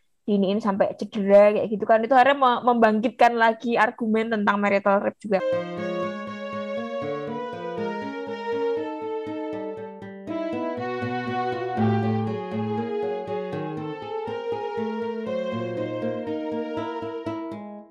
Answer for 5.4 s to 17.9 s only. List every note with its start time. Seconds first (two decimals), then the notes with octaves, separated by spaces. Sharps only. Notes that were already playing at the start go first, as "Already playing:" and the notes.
Already playing: D#4 C5
5.52 F3
5.77 G#3 C#5
6.03 G#3
6.27 G#3 C#5
6.53 G#3
6.77 A#3
7.02 D3
7.27 A#3 B4
7.53 F3
7.77 G#3 A#4
8.02 C#4
8.27 G#3 A#4
8.52 C#4
8.77 D#4 A4
9.02 D#4
9.26 D#4
9.53 G3
9.77 G3
10.02 G3
10.27 D#4 E4
10.53 B3
10.77 B2 F#4
11.02 B2
11.27 B2
11.52 F4
11.76 A2 G4
12.03 A2
12.27 F#3 G#4
12.51 A2
12.77 A#3
13.02 F#3
13.26 F#3 G#4
13.52 D#3
13.77 C4 A4
14.02 G#4
14.26 C4 A#4
14.52 G#4
14.77 A3
15.02 A3
15.26 F#3 C5
15.52 A#2
15.77 D#4 C5
16.02 A#3
16.26 D#4 A#4
16.52 A#3
16.77 E4
17.02 E4
17.26 E4
17.51 G#3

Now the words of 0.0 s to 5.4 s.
diniin sampai cedera kayak gitu kan itu akhirnya membangkitkan lagi argumen tentang marital rape juga